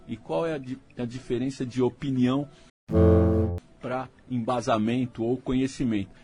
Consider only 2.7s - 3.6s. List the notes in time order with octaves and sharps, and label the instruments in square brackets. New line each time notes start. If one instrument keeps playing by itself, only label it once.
[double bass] F2 [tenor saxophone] A2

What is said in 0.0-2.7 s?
E qual é a, di a diferença de opinião